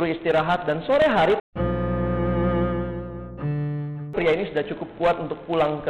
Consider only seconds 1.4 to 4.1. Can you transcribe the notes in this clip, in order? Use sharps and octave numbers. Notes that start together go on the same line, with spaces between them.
B1 F3
D3